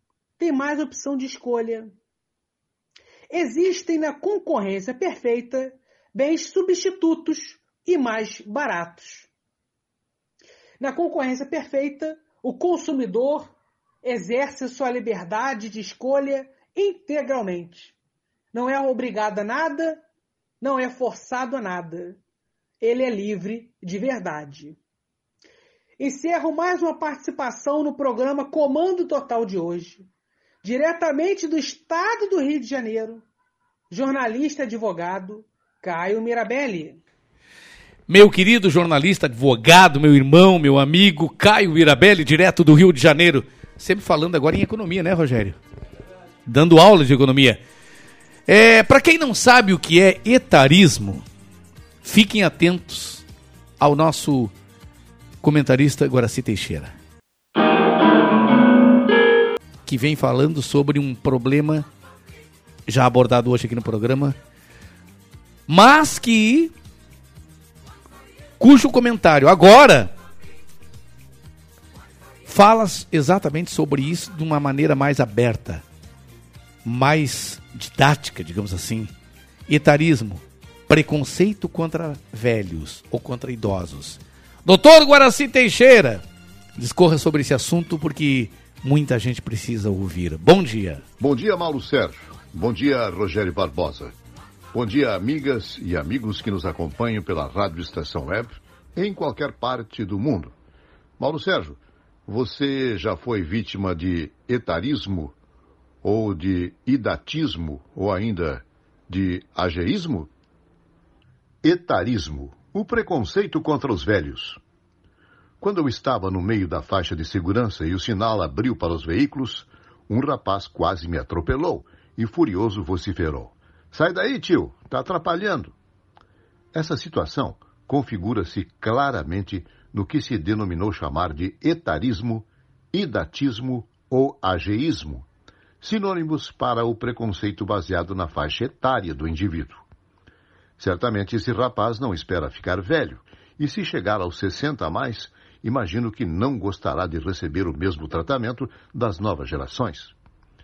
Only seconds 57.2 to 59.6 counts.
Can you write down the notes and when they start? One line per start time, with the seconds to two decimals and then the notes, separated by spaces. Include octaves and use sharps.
57.56 A2 D#3 F3 A#3 D#4 G4
57.99 C#2 D#3 F3 A3 E4 B5
58.28 C#3 A3
58.48 C2 A3 B3 C#5
59.09 G#4 A#4